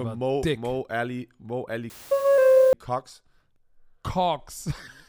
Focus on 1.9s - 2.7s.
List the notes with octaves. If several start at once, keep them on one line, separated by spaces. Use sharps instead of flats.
C#5
C#5
C5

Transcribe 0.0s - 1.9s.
Mo, dick. Mo, Ali, Mo Ali